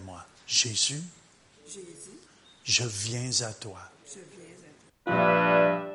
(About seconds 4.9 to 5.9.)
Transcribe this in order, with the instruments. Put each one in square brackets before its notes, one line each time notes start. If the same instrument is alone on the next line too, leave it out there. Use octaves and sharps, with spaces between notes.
[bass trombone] G2 [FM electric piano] A#2 F3 F4 [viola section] G3 D4 E5 [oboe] B4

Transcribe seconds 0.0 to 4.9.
moi, Jésus, je viens à toi.